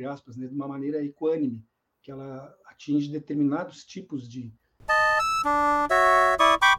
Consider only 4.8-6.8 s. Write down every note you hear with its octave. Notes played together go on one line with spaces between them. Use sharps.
D#5 A5
E6
D4
F#4 C#5 E5
E4 D5 C#6 D#6
G5 B5 C#6 D6